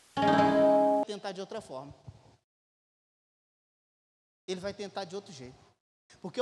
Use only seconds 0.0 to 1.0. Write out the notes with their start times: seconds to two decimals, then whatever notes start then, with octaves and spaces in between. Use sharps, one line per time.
0.17 C#4
0.22 G#3
0.27 D#4
0.33 E4
0.38 G#3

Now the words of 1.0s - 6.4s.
tentar de outra forma. Ele vai tentar de outro jeito. Porque